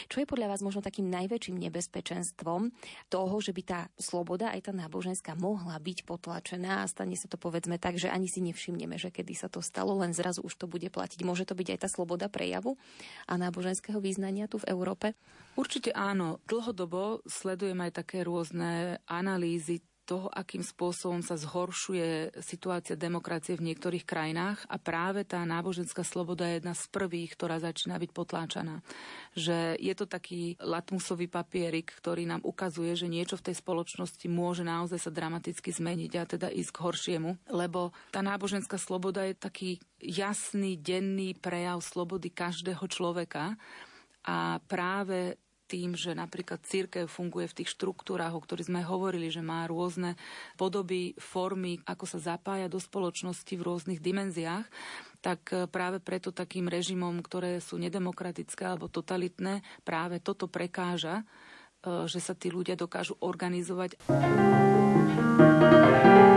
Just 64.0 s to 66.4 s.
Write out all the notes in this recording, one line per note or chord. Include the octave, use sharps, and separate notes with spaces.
C#3 D#4
F4
G#3
G4
C#3 G4
G#3
D#3
A#3
D#3 D#4
A#3 D#4
D#4
C3 F4
G4
G3 A#3 G4
G#4